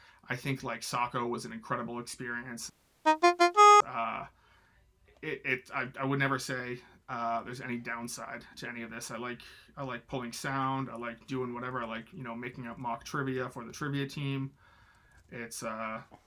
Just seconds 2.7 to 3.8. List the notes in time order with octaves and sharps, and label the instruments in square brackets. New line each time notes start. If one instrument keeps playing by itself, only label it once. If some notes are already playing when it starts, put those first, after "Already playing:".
[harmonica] D#4
F4
F4
G#4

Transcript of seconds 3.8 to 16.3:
Uh, it, it I, I would never say uh, there's any downside to any of this. I like I like pulling sound. I like doing whatever. I like you know making up mock trivia for the trivia team. It's uh